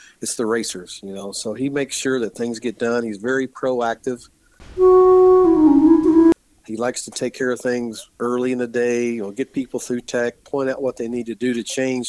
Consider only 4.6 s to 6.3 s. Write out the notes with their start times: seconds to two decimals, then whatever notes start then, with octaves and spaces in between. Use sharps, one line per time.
4.78 F#4
5.45 E4
5.56 D#4
5.67 C#4
5.79 D#4
5.87 E4
6.04 F#4
6.08 D#4
6.13 E4